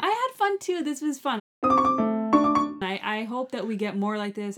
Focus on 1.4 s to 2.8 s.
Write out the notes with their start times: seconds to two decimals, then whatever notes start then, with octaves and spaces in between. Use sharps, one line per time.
1.63 C4 D#6
1.70 D6
1.78 C#6
1.85 D6
1.98 A3
2.33 D4 C#6
2.44 D6
2.55 C#6